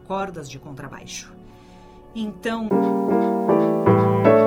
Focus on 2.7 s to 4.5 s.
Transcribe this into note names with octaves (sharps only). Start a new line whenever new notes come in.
C#3 G3 A#3
G3 A#3 E4
E3 A3 E4 G4 D5
A2 E3 G3
A3 D4 A4 C#5 E5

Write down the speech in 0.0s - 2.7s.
cordas de contrabaixo. Então